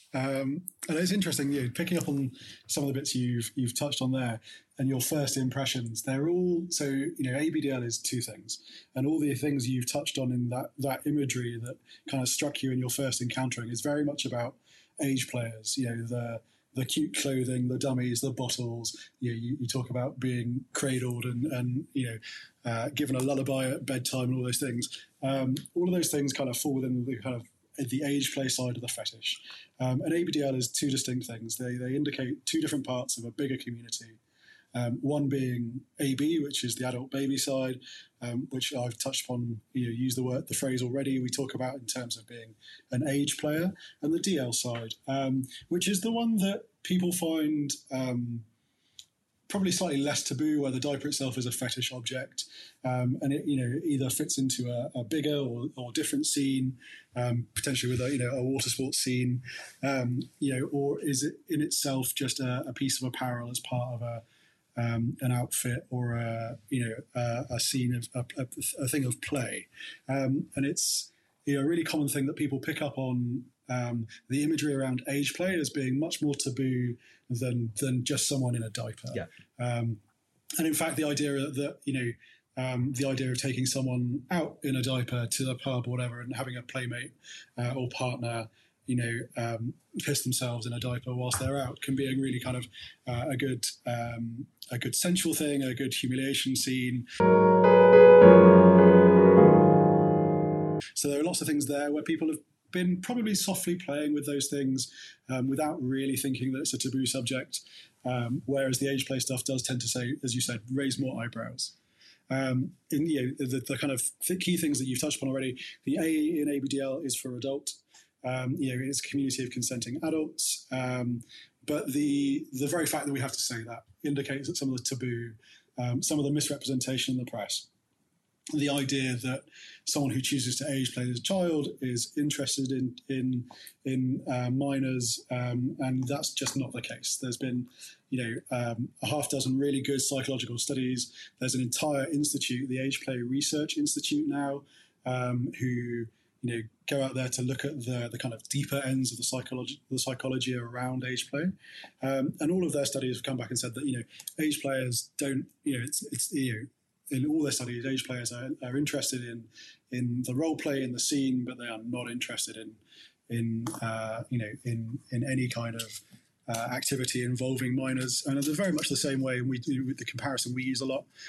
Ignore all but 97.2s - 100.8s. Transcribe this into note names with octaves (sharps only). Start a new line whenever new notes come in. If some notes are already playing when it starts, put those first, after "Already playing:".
Already playing: G#2 F#3 A#4 C#5
G#4 B4
G#4 B4
F#2 F3 G#3 A#4 C#5
G#4 B4
B4
F#4 A#4
G#2 D#3 F#3 F4 G#4